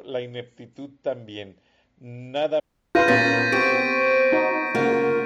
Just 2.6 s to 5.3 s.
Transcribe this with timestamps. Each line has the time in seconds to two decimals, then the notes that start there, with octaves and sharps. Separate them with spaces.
2.95 F4 B4 C6 G6 A#6 D#7
3.08 A#2 B3 C#4 A#4 A6 B6
3.52 C4 F#4 G4 C5 C#6 D7
4.32 D#4 F#4
4.75 C#3 A#3 F4 F#4 A#4